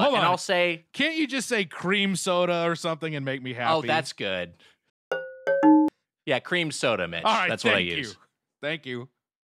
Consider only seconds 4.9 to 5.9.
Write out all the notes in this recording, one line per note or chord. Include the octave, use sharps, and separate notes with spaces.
C5
C#5
D#4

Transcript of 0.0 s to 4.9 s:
Hold And. I'll say, Can't you just say cream soda or something and make me happy? oh, that's good.